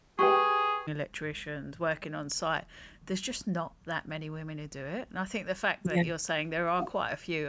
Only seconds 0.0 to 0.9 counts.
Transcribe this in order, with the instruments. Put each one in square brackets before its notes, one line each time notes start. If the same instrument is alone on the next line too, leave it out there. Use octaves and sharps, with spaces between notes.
[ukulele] G4 B4 G5 [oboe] G#4 [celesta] C#6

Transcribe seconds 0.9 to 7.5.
electricians, working on site. There's just not that many women who do it, and I think the fact that Yeah. you're saying there are quite a few